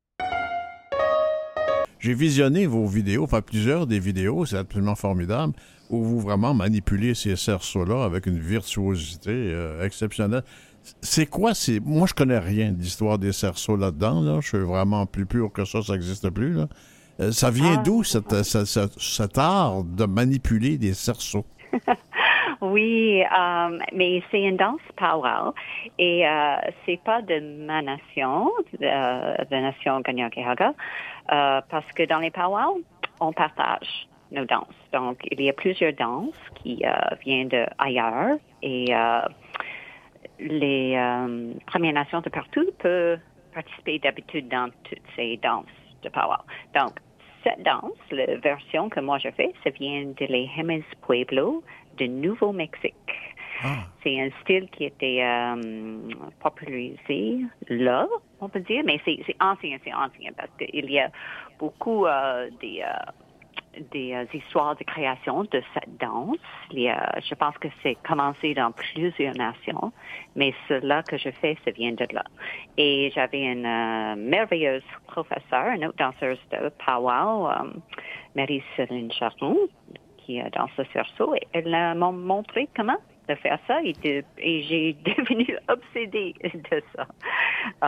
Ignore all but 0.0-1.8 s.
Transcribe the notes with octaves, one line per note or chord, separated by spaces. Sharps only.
F#5
F5
C#5
D#5
D#5
C#5